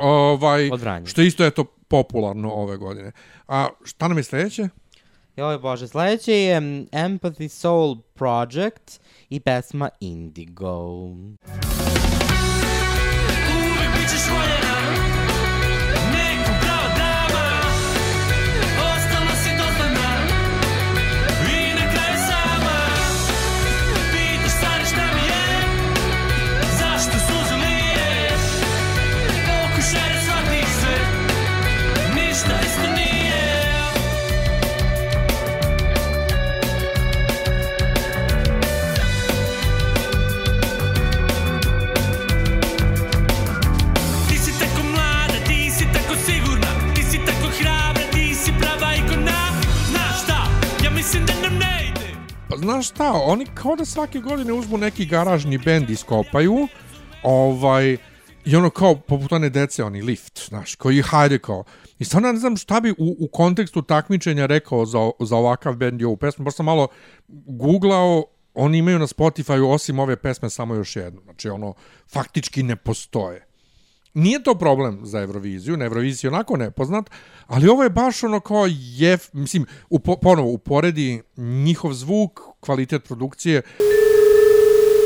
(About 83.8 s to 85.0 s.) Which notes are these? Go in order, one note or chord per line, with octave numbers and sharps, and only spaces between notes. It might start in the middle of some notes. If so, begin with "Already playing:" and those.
Already playing: G#4
A4
G#4
A4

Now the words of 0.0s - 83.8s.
Ovaj, Od Vranja. što isto je to popularno ove godine. A šta nam je sledeće? Joj bože, sledeće je mm, Empathy Soul Project i pesma Indigo. Uvijek šta, oni kao da svake godine uzmu neki garažni bend iskopaju, ovaj, i ono kao, poput one dece, oni lift, znaš, koji hajde kao. I stvarno ne znam šta bi u, u kontekstu takmičenja rekao za, za ovakav bend i ovu pesmu, baš sam malo googlao, oni imaju na Spotify osim ove pesme samo još jednu. Znači, ono, faktički ne postoje. Nije to problem za Euroviziju, na Euroviziji je onako nepoznat, ali ovo je baš ono kao jef, mislim, upo, ponovo, uporedi njihov zvuk, kvalitet produkcije,